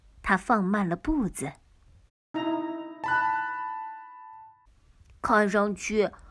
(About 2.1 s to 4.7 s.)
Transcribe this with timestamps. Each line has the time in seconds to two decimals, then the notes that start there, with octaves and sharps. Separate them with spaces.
2.34 D#4 E4 A#5
3.04 A5 B5 F#6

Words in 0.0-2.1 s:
：“他放慢了步子。